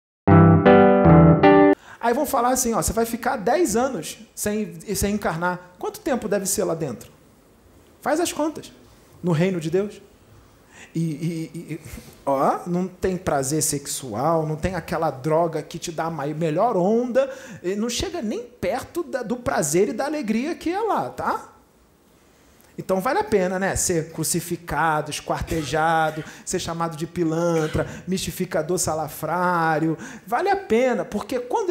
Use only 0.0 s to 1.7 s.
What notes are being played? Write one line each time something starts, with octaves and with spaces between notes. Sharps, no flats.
G2 E3
G3 B3
E2 D3
D4 G4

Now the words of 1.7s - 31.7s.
Aí vão falar assim: ó, você vai ficar 10 anos sem, sem encarnar. Quanto tempo deve ser lá dentro? Faz as contas. No reino de Deus. E, e, e, ó, não tem prazer sexual, não tem aquela droga que te dá a melhor onda, não chega nem perto da, do prazer e da alegria que é lá, tá? Então vale a pena, né? Ser crucificado, esquartejado, ser chamado de pilantra, mistificador salafrário. Vale a pena, porque quando